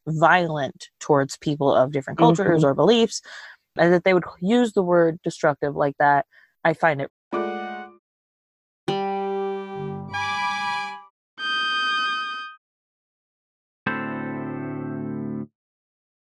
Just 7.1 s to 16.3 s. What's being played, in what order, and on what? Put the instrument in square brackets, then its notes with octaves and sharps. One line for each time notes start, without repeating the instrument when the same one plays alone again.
[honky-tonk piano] G#3 A3 [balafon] F4 [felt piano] D5 D6 [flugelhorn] F#5
[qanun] G3 [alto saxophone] G4
[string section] G1
[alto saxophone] G#5 [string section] B5 D6
[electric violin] D#6 G6
[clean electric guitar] D2 A2 C4 A4 B4 C5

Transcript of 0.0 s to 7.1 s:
violent towards people of different cultures Mhm. or beliefs, and that they would use the word destructive like that. I find it